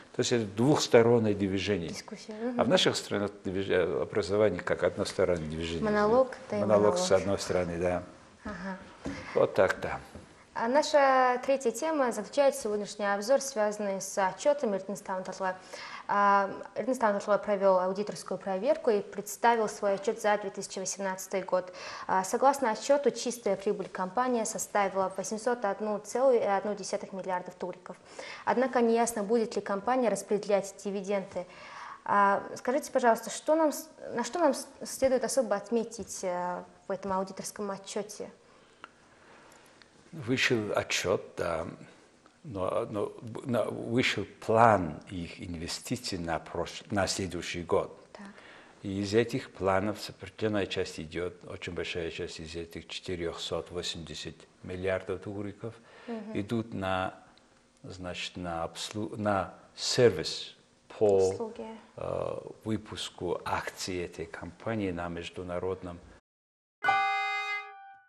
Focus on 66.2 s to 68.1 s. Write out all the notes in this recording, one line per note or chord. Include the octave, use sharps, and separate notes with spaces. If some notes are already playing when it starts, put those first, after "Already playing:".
G#4 G5 D6 F#6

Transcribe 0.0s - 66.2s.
То есть это двухстороннее движение. Дискуссия. А в наших странах образование как одностороннее движение. Монолог, да монолог, монолог с одной стороны, да. Ага. Вот так, да. А наша третья тема заключает сегодняшний обзор, связанный с отчетом Иртинстан Татла. Эрнест Анатольевич провел аудиторскую проверку и представил свой отчет за 2018 год. А, согласно отчету, чистая прибыль компании составила 801,1 миллиардов туриков. Однако неясно, будет ли компания распределять дивиденды. А, скажите, пожалуйста, что нам, на что нам следует особо отметить э, в этом аудиторском отчете? Вышел отчет, да, но, но, но вышел план их инвестиций на, прош... на следующий год. Так. И из этих планов определенная часть идет, очень большая часть из этих 480 миллиардов тугриков угу. идут на, значит, на, обслу... на сервис по э, выпуску акций этой компании на международном